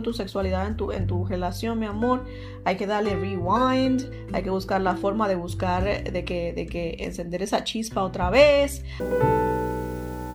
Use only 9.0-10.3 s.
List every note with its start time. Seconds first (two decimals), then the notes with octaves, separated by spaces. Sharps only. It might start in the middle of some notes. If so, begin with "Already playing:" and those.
Already playing: B1 B2 G3 B4
9.11 B4
9.20 B1 B2 G3 A4